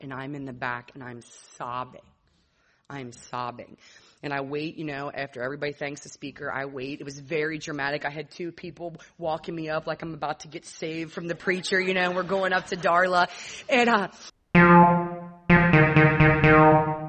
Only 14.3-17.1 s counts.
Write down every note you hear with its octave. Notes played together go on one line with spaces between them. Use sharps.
F3
F3
D#3
D#3
D#3
D#3